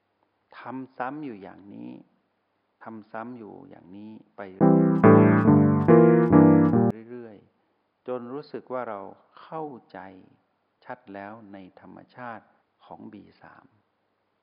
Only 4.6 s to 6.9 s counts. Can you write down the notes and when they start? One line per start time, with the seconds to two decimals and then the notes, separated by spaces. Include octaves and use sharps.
4.61 E3 G3 C4
5.03 A2 E3 G3 D4 A4
5.45 G2 D3 A3
5.88 E3 A#3 F4 A#4
6.30 G2 E3 A#3 D4
6.73 A#2 G3